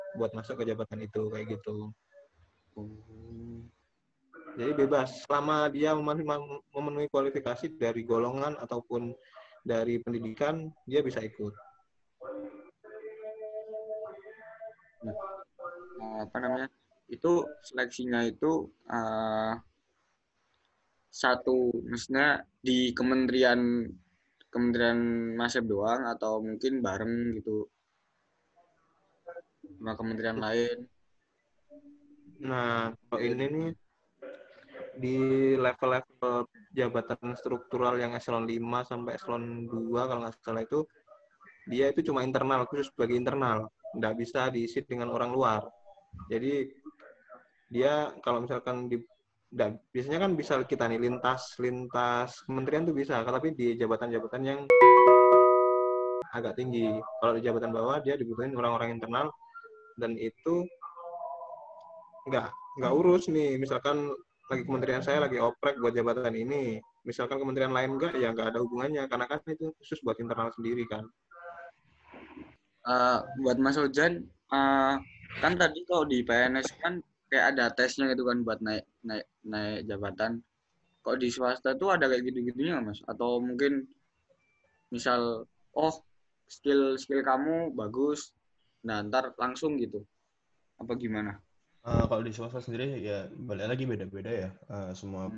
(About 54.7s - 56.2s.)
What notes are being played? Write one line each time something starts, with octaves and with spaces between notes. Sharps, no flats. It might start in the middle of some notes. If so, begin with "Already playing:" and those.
Already playing: B4 C#6 C#7
F#4 B5 B6
C#6
F#4 D#5 D#6
F#4 D#5 D#6